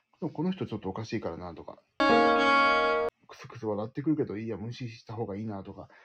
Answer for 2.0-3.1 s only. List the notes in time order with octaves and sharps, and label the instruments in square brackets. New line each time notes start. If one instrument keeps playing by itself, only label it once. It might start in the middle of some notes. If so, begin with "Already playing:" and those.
Already playing: [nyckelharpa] C#4 [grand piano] D#4
[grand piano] A#3
[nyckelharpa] C#4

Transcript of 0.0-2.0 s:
この人ちょっとおかしいからなとか、